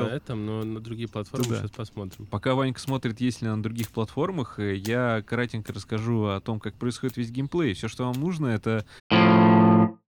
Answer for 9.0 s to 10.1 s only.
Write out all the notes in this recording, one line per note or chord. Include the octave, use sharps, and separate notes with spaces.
A2 F3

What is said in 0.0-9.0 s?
на этом, но на другие платформы Да. сейчас посмотрим. Пока Ванька смотрит, есть ли на других платформах, э, я кратенько расскажу о том, как происходит весь геймплей. Все, что вам нужно, это